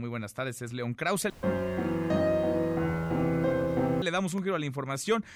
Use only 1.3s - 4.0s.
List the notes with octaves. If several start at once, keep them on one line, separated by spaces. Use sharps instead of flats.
F#2 C5
E3 B3
F#2 D#5
E3 B3
E2
C3 E3 B3
E2 C5
C3 E3 B3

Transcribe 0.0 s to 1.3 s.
Muy buenas tardes. Es León Krause.